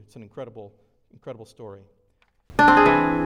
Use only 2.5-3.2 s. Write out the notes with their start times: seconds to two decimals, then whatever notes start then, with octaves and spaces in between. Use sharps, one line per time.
2.59 D4
2.68 C4
2.77 G#4
2.86 E3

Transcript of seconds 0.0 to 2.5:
It's an incredible, incredible story.